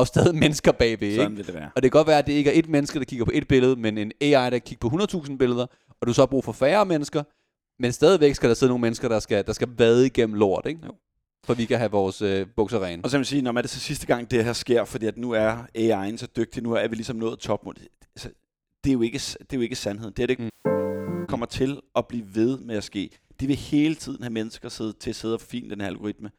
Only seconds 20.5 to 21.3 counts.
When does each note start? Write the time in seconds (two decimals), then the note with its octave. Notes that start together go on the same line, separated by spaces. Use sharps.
20.65 G2 A4 C5
21.07 F3